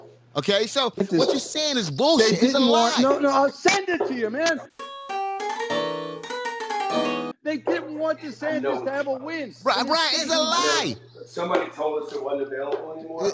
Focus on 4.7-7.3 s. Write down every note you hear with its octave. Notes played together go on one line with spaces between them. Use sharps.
C#5
G4 G5
G#4 G#5
A4 A5
B5
A#4 A#5
E3 A3 D4 A#4 A#5
A#5
B4 B5
A#4 A#5
A4 A5
G#4 G#5
G4 G5
E3 G#3 B3 D#4 D5
C#5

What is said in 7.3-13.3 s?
They didn't want DeSantis to have a win. Brian, Brian, it's a lie. Somebody told us it wasn't available anymore.